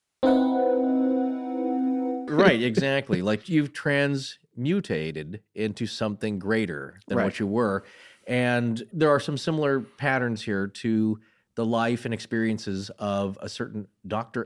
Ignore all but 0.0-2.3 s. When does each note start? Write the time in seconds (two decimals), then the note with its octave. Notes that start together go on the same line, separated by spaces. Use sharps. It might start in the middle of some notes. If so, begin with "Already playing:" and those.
0.23 C4 D#4 E4 B4 F#5